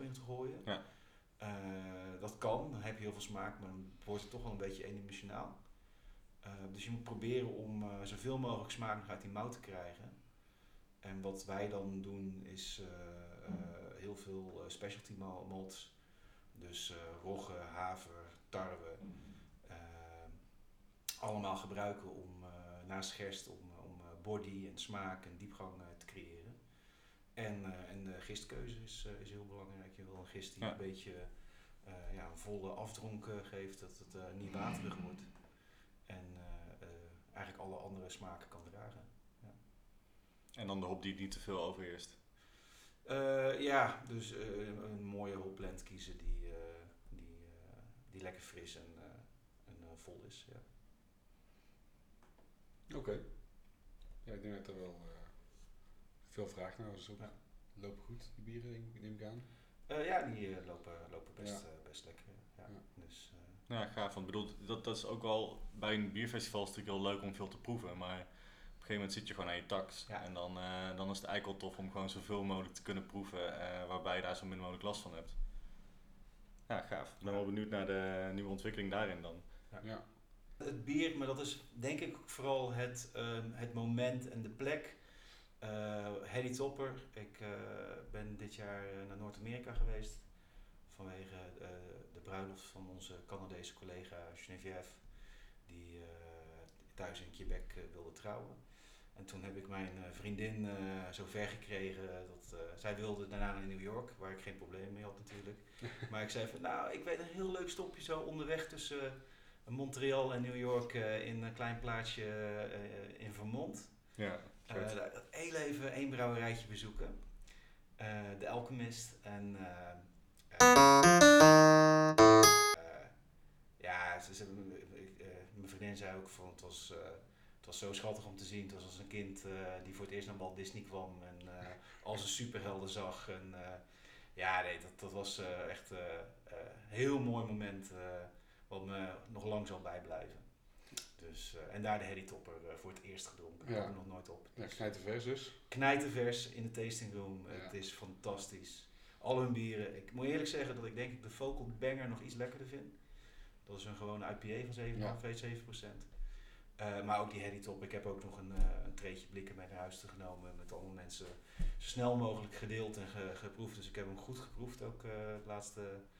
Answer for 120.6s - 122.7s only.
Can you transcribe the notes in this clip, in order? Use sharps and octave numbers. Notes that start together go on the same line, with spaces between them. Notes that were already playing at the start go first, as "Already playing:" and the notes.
B3
C#3
F3
D4
D#3
A2
G#4